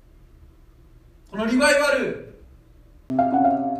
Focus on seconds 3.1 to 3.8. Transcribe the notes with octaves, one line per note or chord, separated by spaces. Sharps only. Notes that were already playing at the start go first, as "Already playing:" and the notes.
Already playing: C3
F5
C#4 F#5
F5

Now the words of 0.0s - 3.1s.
このリバイバル